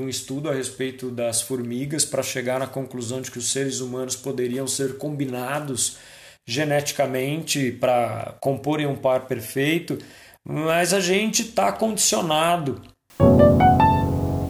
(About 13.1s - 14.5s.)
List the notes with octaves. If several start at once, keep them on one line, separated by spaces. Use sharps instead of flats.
F#1 E2 B2 A3 C#5
D5
F#5
A5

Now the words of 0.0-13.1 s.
um estudo a respeito das formigas para chegar na conclusão de que os seres humanos poderiam ser combinados geneticamente para comporem um par perfeito, mas a gente está condicionado